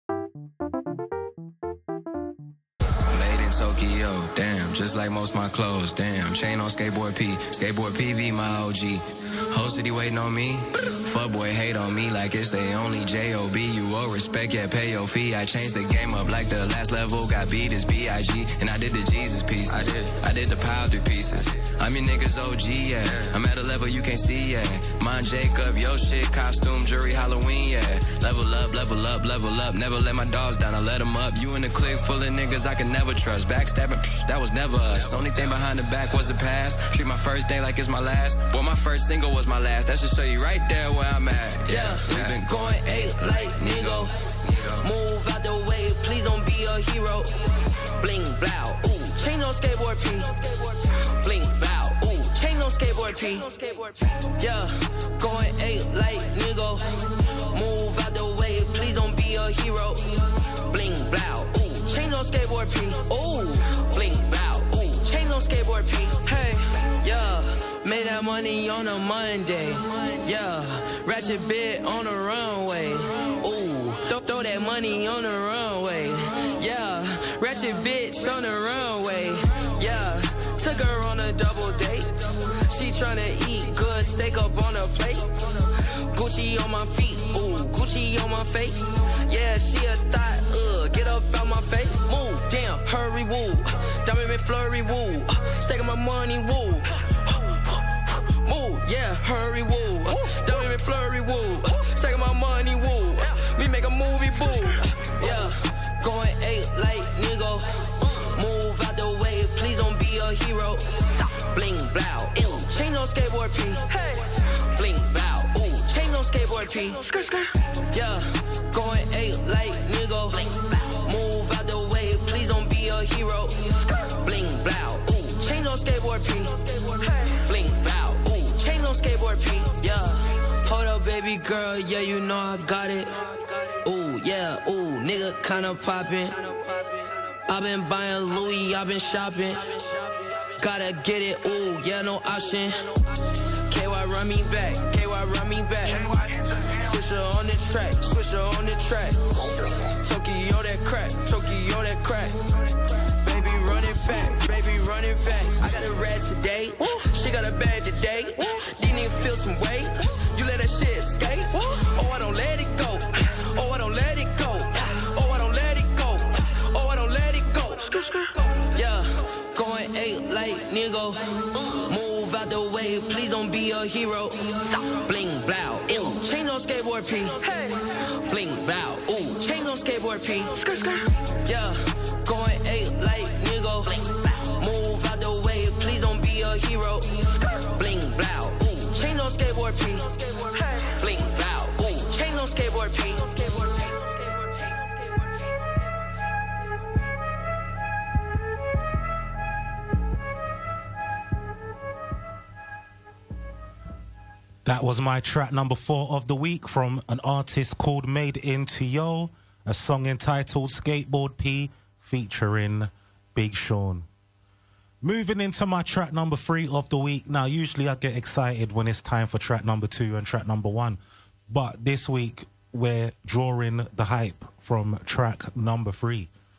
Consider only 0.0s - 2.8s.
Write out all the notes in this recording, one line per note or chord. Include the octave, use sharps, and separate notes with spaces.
G2 E4 G4
D3
E2 D4 F4
C4 E4
C3 E3 D4 F4
F4 A4
F2 G4 A#4
E3
E2 F4 A4
E3 E4 G4
E4
E2 D4 F4
D3